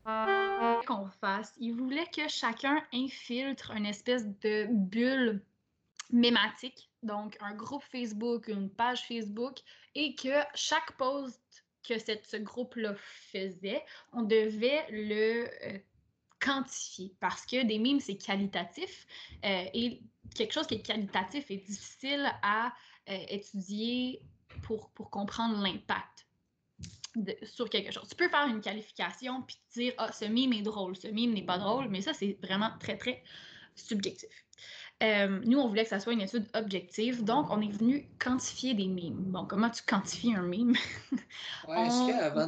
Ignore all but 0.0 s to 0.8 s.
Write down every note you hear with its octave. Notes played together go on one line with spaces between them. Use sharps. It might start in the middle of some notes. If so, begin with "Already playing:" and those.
A3
G4
A#3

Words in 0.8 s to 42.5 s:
qu'on fasse. Il voulait que chacun infiltre une espèce de bulle mématique, donc un groupe Facebook, une page Facebook, et que chaque post que cette, ce groupe-là faisait, on devait le euh, quantifier parce que des mimes, c'est qualitatif euh, et quelque chose qui est qualitatif est difficile à euh, étudier pour, comprendre l'impact. sur quelque chose. Tu peux faire une qualification puis dire Ah, ce mime est drôle, ce mime n'est pas drôle, mais ça, c'est vraiment très, très subjectif. Euh, nous, on voulait que ça soit une étude objective, donc on est venu quantifier des mimes. Bon, comment tu quantifies un mime? ouais, Est-ce qu'avant